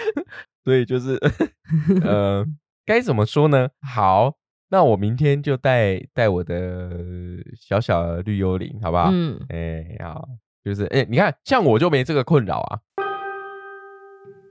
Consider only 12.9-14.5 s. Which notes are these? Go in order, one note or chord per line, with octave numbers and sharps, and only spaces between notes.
G4 D#6 G6